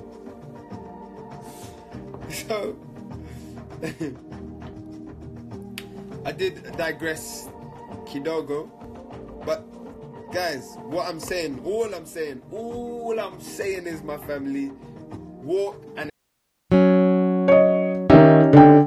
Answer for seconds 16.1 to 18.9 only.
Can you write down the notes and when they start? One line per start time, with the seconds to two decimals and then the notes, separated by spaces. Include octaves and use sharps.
16.72 F#3 C#4
17.48 C#5 D#5
18.10 D#3 C#4 D#4 G4 E5
18.53 D3 G5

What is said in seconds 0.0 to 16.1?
so I did digress Kidogo. Guys, what I'm saying, all I'm saying, all I'm saying is my family, walk and